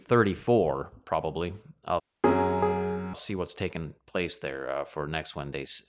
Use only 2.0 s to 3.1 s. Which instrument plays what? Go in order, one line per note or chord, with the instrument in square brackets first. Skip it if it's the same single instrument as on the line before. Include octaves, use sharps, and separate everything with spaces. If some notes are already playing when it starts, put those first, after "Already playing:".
[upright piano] F#2 F#3 C#4 F#4 [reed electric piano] G#4
[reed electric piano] G#4